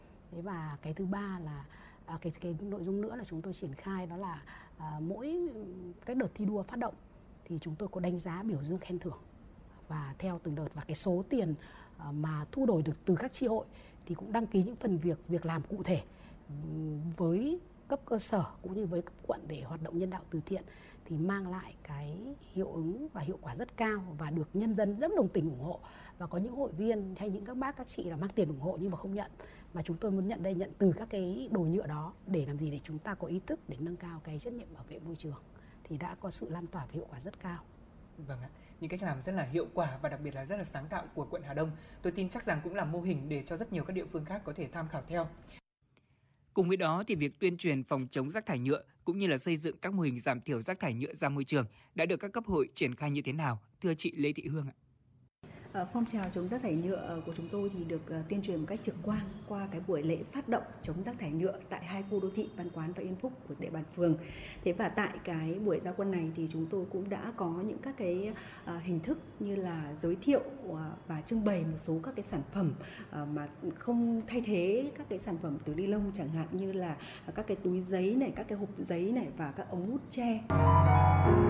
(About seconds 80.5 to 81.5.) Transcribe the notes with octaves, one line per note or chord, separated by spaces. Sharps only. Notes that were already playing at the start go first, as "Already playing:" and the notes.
Already playing: F#1 F#2 D#3 D6
A#5
B5
F#5
G#5
A#1 F3 G#3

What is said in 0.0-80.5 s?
Thế và cái thứ ba là à, cái cái nội dung nữa là chúng tôi triển khai đó là à, mỗi cái đợt thi đua phát động thì chúng tôi có đánh giá biểu dương khen thưởng. Và theo từng đợt và cái số tiền à, mà thu đổi được từ các tri hội thì cũng đăng ký những phần việc việc làm cụ thể ừ, với cấp cơ sở cũng như với cấp quận để hoạt động nhân đạo từ thiện thì mang lại cái hiệu ứng và hiệu quả rất cao và được nhân dân rất đồng tình ủng hộ. Và có những hội viên hay những các bác các chị là mang tiền ủng hộ nhưng mà không nhận. Mà chúng tôi muốn nhận đây nhận từ các cái đồ nhựa đó để làm gì? Để chúng ta có ý thức để nâng cao cái trách nhiệm bảo vệ môi trường thì đã có sự lan tỏa và hiệu quả rất cao. Vâng ạ, những cách làm rất là hiệu quả và đặc biệt là rất là sáng tạo của quận Hà Đông. Tôi tin chắc rằng cũng là mô hình để cho rất nhiều các địa phương khác có thể tham khảo theo. Cùng với đó thì việc tuyên truyền phòng chống rác thải nhựa cũng như là xây dựng các mô hình giảm thiểu rác thải nhựa ra môi trường đã được các cấp hội triển khai như thế nào? Thưa chị Lê Thị Hương ạ. Ờ, phong trào chống rác thải nhựa ờ, của chúng tôi thì được ờ, tuyên truyền một cách trực quan qua cái buổi lễ phát động chống rác thải nhựa tại hai khu đô thị Văn Quán và Yên Phúc của địa bàn phường. Thế và tại cái buổi giao quân này thì chúng tôi cũng đã có những các cái hình thức như là giới thiệu và trưng bày một số các cái sản phẩm mà không thay thế các cái sản phẩm từ ni lông chẳng hạn như là các cái túi giấy này, các cái hộp giấy này và các ống hút tre,